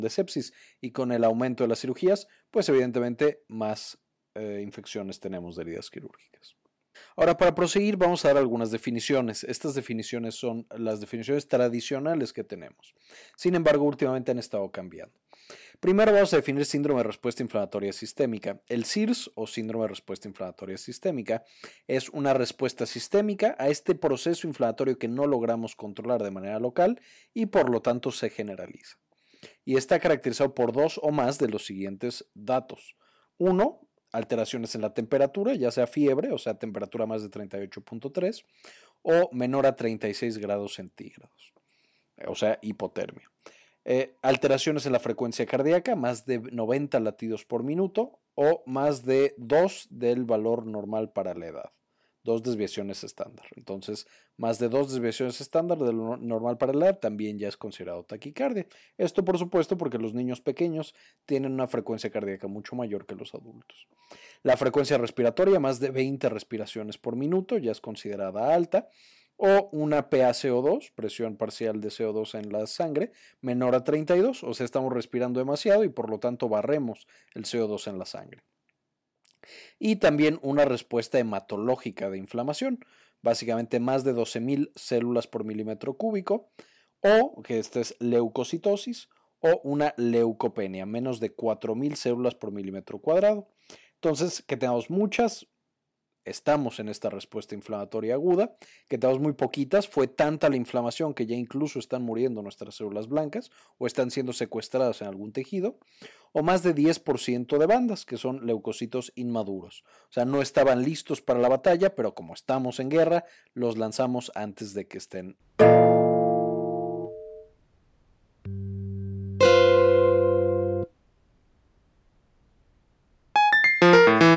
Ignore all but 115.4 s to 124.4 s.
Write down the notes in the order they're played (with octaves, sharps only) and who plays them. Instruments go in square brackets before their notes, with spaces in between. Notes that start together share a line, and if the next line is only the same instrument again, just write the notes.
[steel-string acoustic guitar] A#2 E3 F5 [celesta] A4 D#5
[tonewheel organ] G2
[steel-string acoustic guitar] F4 B4 C5
[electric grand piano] G#5
A6
C7
F3
A#4
A2
E3